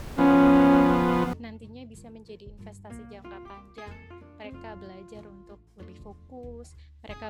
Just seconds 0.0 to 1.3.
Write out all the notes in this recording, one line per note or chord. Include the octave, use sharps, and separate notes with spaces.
F3 B3 C#4